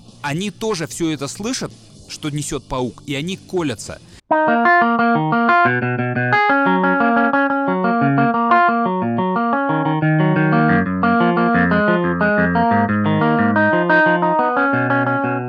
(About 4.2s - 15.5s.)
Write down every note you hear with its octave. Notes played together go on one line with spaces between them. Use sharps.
D#4
A#3
F4
A#3
A#3
D#3
A#3
F4
B2
B2
B2
B2
G#4
C#4
F#3
C#4
A#3
C#4
C#4
C#4
F#3
A#3
C#3
A#3
A#3
F4
A#3
F#3
A#2
F#3
A#3
C#4
D#3
D#3
D#3
F#3
D#3
A#3
F#2
F#2
A#3
F3
A#3
F2
G#3
F3
F2
G#3
F2
A#3
G#2
G#2
D#3
A#3
G#2
D#4
F3
D#4
F3
D#4
B3
C#4
B2
C#4
C#4
B2